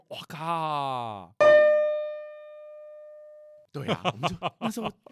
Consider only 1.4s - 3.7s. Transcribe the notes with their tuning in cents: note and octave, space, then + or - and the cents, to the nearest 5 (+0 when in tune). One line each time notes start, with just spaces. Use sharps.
D5 +45